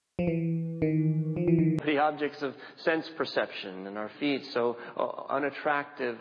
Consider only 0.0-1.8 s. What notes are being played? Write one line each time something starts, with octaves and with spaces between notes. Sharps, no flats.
F3
E3
D#3
F3
E3
D#3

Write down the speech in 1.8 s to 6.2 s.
many objects of sense perception, and our feet so uh, unattractive